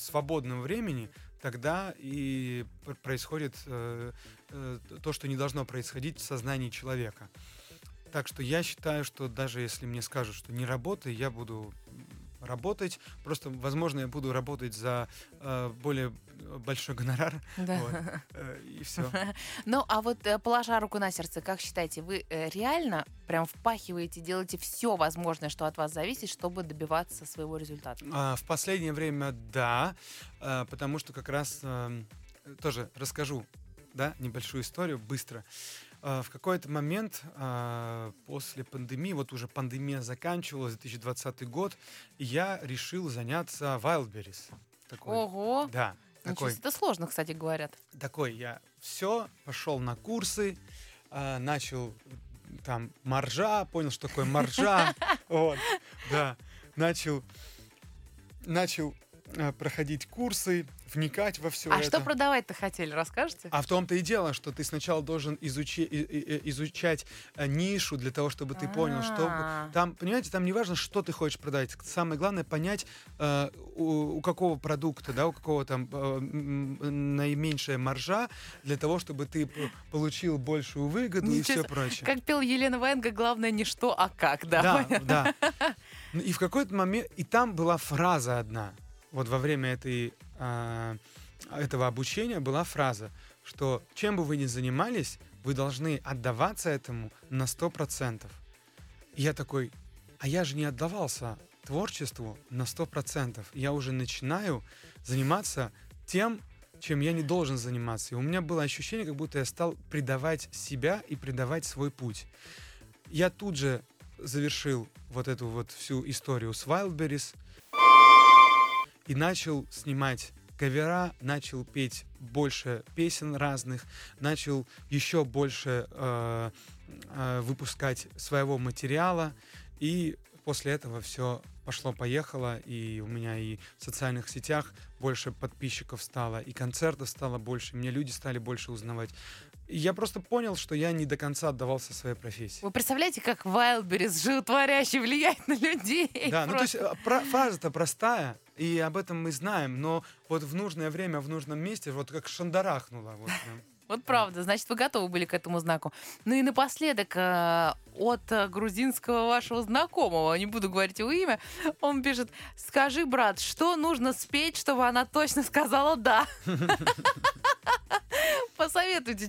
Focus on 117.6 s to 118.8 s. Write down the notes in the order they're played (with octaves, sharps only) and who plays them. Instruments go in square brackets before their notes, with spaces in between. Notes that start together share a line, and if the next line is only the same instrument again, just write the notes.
[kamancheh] C6 D6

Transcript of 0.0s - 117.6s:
свободного времени, тогда и пр- происходит э, э, то, что не должно происходить в сознании человека. Так что я считаю, что даже если мне скажут, что не работай, я буду работать. Просто, возможно, я буду работать за э, более большой гонорар. Да. вот, э, и все. Ну, а вот э, положа руку на сердце, как считаете, вы э, реально прям впахиваете, делаете все возможное, что от вас зависит, чтобы добиваться своего результата? А, в последнее время да, потому что как раз эм, тоже расскажу, да, небольшую историю быстро. А, В какой-то момент а, после пандемии, вот уже пандемия заканчивалась, 2020 год, я решил заняться Wildberries. Такой, Ого! Да, такой, это сложно, кстати, говорят. такой я все, пошел на курсы, а, начал там маржа, понял, что такое маржа, вот, да, начал, начал а, проходить курсы, вникать во все А это. что продавать-то хотели, расскажете? А в том-то и дело, что ты сначала должен изучи- и- и- и- изучать э, нишу для того, чтобы ты понял, что А. там, понимаете, там не важно, что ты хочешь продать. Самое главное понять, э, у, у какого продукта, да, у какого там э, наименьшая маржа для того, чтобы ты получил большую выгоду и Ничего все себе. прочее. Как пел Елена Ваенга, главное не что, а как, да? Да, понятно. да. И в какой-то момент, и там была фраза одна, вот во время этой, а, этого обучения была фраза, что чем бы вы ни занимались, вы должны отдаваться этому на 100%. И я такой, а я же не отдавался творчеству на 100%. Я уже начинаю заниматься тем, чем я не должен заниматься. И у меня было ощущение, как будто я стал предавать себя и предавать свой путь. Я тут же завершил вот эту вот всю историю с Wildberries